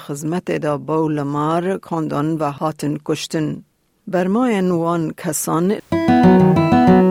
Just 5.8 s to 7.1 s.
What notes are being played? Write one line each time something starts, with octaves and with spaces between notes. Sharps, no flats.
E4
B3
F#3
D#3
E4
B3
F#3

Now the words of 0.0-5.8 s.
خزمت دا بەو لە مار کاندان و هاتن کشتن. برماین وان کسان